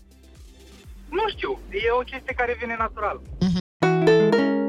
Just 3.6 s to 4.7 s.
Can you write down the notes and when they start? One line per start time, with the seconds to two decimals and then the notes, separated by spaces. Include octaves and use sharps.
3.82 E3 F#4
4.02 E4
4.07 A4
4.20 G#3
4.32 A#4
4.38 C#4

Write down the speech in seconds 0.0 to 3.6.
Nu știu, e o chestie care vine natural.